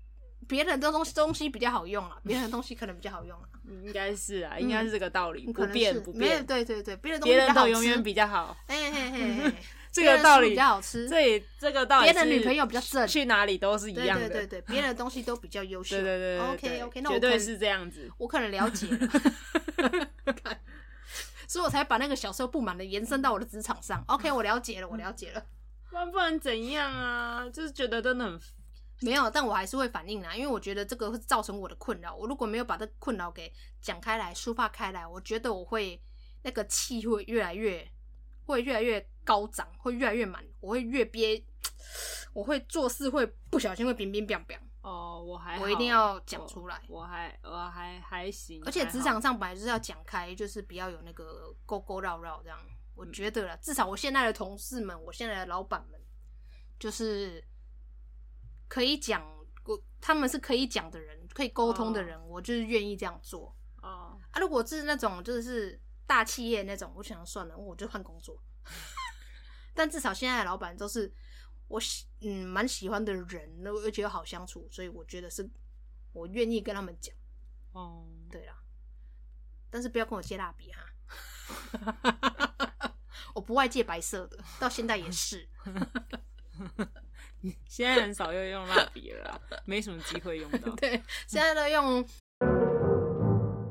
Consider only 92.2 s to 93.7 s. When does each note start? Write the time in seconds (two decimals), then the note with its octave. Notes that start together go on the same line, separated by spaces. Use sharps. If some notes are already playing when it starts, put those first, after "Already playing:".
92.41 D2 D3 F#3 B3 B4
92.61 A#4
92.80 G1 F2 C3 A#4
93.20 A1 G2 D3